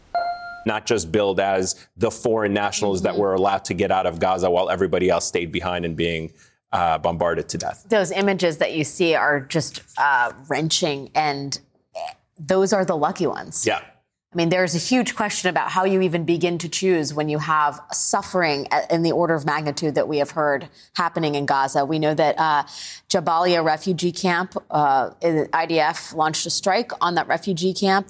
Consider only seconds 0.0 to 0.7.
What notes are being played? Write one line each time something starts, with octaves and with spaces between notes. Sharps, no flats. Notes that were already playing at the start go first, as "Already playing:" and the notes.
F5